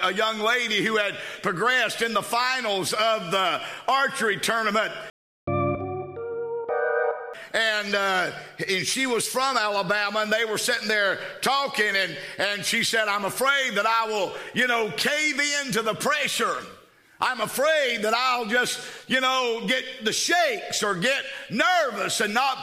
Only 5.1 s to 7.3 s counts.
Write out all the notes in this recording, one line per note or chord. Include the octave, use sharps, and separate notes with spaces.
G2 C#3 F4 D5 D6
F#4
A#4
A#4 B4 D5 D#5 F#5 G5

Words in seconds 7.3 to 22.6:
And, uh, and she was from Alabama and they were sitting there talking and, and she said, I'm afraid that I will, you know, cave into the pressure. I'm afraid that I'll just, you know, get the shakes or get nervous and not